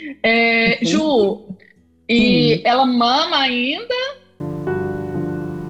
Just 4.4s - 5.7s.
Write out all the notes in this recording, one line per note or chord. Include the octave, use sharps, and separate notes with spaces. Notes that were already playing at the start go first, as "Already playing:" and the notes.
Already playing: G2 D3 F3
G2 F#4
D3 F3